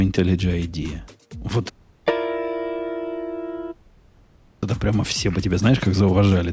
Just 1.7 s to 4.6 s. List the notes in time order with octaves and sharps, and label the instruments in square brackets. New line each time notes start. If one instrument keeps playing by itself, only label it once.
[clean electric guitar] E4 F4 A#4 D5